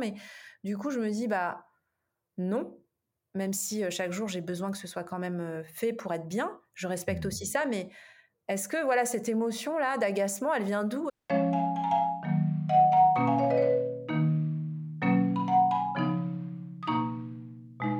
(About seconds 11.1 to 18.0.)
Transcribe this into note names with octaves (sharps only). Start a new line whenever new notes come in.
F3 G#3 C#4 C#5 F5
F5 G#5
G#5
A#5
F5 G#5
D#3 F#3 A#3
D#5 F#5
F#5 A#5
B2 A#3 C#4 A#5 C#6
F5 G#5
C#5 F5
B4 D#5
C#5
B4
D#3 A#3 D#4
B2 F#3 A#3 C#4
B5
F#5 A#5
G#5 B5
C#3 F3 B3 D#4
D#6
B2 A#3 D#4 A#5 C#6
B2 G#3 D#4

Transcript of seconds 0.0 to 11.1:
Mais du coup, je me dis, bah non, même si euh, chaque jour j'ai besoin que ce soit quand même fait pour être bien, je respecte aussi ça, mais est-ce que voilà cette émotion là d'agacement, elle vient d'où?